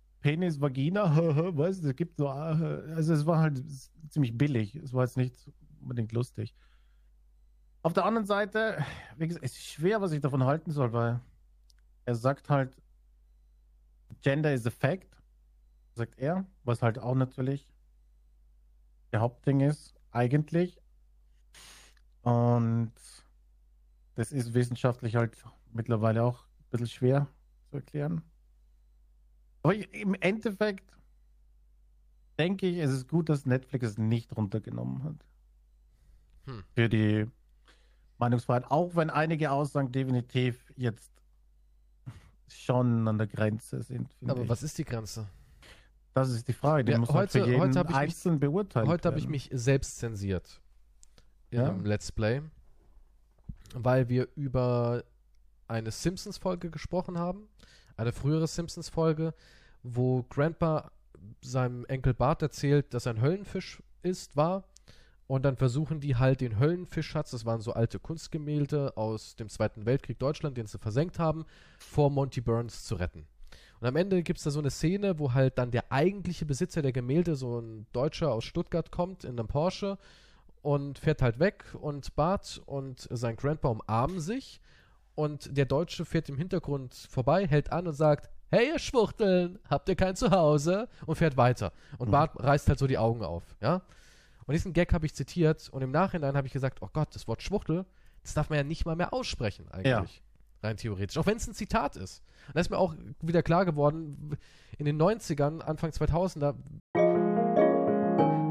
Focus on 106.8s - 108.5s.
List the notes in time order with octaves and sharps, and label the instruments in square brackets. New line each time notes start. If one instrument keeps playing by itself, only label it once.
[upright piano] F3 [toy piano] F4 G#4 D#5
[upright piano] G#3
A#3
[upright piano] C#4 [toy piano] F4 G#4 D#5
[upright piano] A#3
G#3
F3
[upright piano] D#3 [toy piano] C#4 A#4 C#5 G#5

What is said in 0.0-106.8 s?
Penis, Vagina, weißt du, es gibt so, also es war halt ziemlich billig. Es war jetzt nicht unbedingt lustig. Auf der anderen Seite, wie gesagt, es ist schwer, was ich davon halten soll, weil er sagt halt, Gender is a fact, sagt er, was halt auch natürlich der Hauptding ist, eigentlich. Und das ist wissenschaftlich halt mittlerweile auch ein bisschen schwer zu erklären. Aber im Endeffekt denke ich, es ist gut, dass Netflix es nicht runtergenommen hat. Hm. Für die Meinungsfreiheit, auch wenn einige Aussagen definitiv jetzt schon an der Grenze sind. Aber ich. was ist die Grenze? Das ist die Frage, die ja, muss heute, halt für jeden heute einzeln mich, beurteilen. Heute habe ich mich selbst zensiert ja? einem Let's Play, weil wir über eine Simpsons-Folge gesprochen haben, eine frühere Simpsons-Folge, wo Grandpa seinem Enkel Bart erzählt, dass er ein Höllenfisch ist, war. Und dann versuchen die halt den Höllenfischschatz, das waren so alte Kunstgemälde aus dem Zweiten Weltkrieg Deutschland, den sie versenkt haben, vor Monty Burns zu retten. Und am Ende gibt es da so eine Szene, wo halt dann der eigentliche Besitzer der Gemälde, so ein Deutscher aus Stuttgart, kommt in einem Porsche und fährt halt weg und Bart und sein Grandpa umarmen sich und der Deutsche fährt im Hintergrund vorbei, hält an und sagt, hey ihr Schwuchteln, habt ihr kein Zuhause? Und fährt weiter. Und mhm. Bart reißt halt so die Augen auf, ja. Und diesen Gag habe ich zitiert und im Nachhinein habe ich gesagt, oh Gott, das Wort Schwuchtel, das darf man ja nicht mal mehr aussprechen eigentlich. Ja. Rein theoretisch. Auch wenn es ein Zitat ist. Und da ist mir auch wieder klar geworden, in den 90ern, Anfang 2000er,